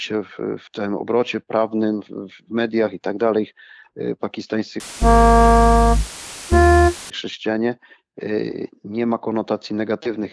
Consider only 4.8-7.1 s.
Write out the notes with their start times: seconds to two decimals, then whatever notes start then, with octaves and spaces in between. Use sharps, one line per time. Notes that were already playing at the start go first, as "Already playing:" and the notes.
5.02 G#1 A#3
6.52 D#2 F4